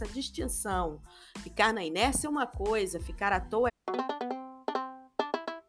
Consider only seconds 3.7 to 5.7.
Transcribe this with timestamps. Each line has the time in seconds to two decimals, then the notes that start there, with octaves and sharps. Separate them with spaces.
3.88 F#3
3.94 B3
3.99 C4
4.09 D4
4.21 B3
4.31 C4
4.68 D4
4.75 C4
5.19 D4
5.34 E4
5.48 E4